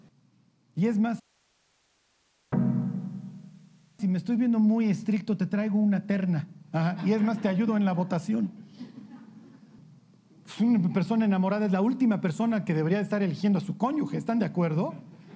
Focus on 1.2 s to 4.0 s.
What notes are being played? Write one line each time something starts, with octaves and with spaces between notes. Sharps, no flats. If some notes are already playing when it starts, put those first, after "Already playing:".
C3 D#3 F#3 G3 A#3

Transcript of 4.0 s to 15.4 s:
si me estoy viendo muy estricto, te traigo una terna. Y es más, te ayudo en la votación. Una persona enamorada es la última persona que debería estar eligiendo a su cónyuge. ¿Están de acuerdo?